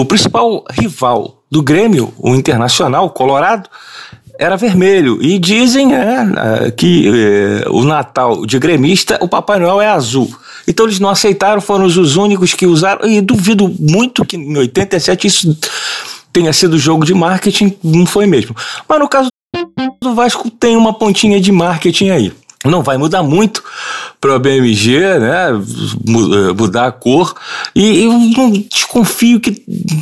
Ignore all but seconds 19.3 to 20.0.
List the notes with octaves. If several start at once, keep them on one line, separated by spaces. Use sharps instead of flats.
F4
C4